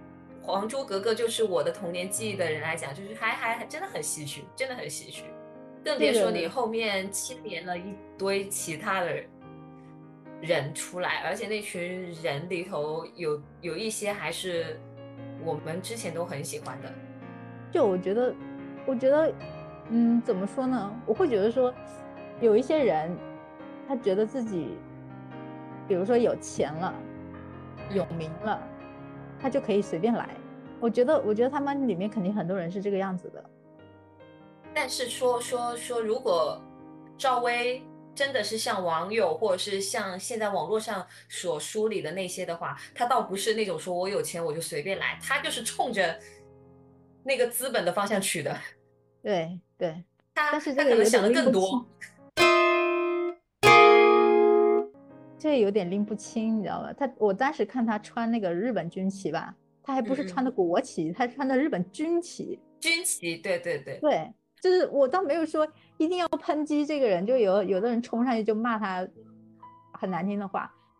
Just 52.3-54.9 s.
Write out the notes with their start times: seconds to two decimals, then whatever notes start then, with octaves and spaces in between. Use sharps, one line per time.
52.37 D#4 F4 E5
53.63 A#3 F4 G#4